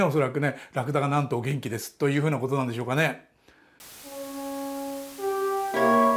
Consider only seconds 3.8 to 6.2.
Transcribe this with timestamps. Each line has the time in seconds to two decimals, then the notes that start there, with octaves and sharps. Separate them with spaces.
4.05 C#4
5.19 G4
5.74 A#3 E4 C#5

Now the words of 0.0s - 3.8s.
おそらくね。ラクダがなんとお元気ですというふうなことなんでしょうかね。